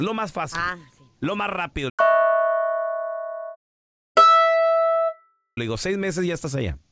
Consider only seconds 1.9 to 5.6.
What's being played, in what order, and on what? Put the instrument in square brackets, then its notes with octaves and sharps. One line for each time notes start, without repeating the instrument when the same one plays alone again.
[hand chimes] D#5 E5 B5 C#6 F#6
[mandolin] E5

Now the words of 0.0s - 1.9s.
Es lo más fácil. Ah, sí. Lo más rápido.